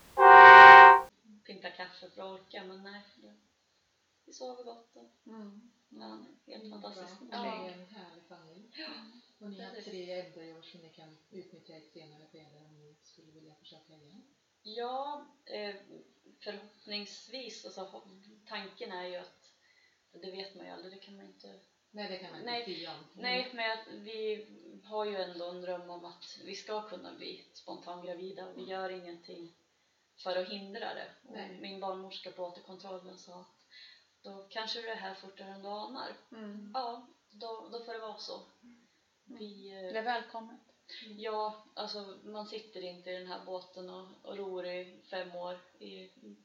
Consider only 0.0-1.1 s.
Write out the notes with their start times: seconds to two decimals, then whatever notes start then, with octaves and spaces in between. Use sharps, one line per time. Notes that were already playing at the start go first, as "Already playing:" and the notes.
0.20 F#4 G4 A#4 C5 F#5 G5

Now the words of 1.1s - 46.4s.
pimpla kaffe för att orka. Men nej, det, vi sover gott och Mm. ja, helt Mm, fantastisk. Bra. Och ni Ja. är en härlig familj. Ja. Och ni har tre embryor som ni kan utnyttja i ett senare skede om ni skulle vilja försöka igen. Ja, eh, förhoppningsvis. Alltså, tanken är ju att, det vet man ju aldrig, det kan man inte... Nej, det kan man Nej. inte sia om. Nej, men vi har ju ändå en dröm om att vi ska kunna bli spontangravida och vi gör ingenting för att hindra det. Och Nej. min barnmorska på återkontrollen sa att då kanske det är här fortare än du anar. Mm. Ja, då, då får det vara så. Vi, eh, Det är välkommet. Ja, alltså man sitter inte i den här båten och, och ror i fem år i